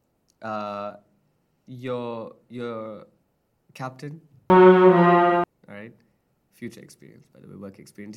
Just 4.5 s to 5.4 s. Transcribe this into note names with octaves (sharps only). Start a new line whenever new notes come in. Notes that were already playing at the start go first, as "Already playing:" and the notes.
Already playing: F#3
F3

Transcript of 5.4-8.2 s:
All right. Future experience, by the way, work experience.